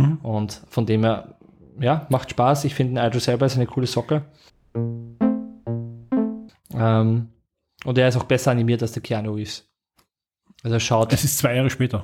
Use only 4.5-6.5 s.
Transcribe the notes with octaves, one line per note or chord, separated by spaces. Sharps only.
A#2
A3 C4
A#2
A3 C4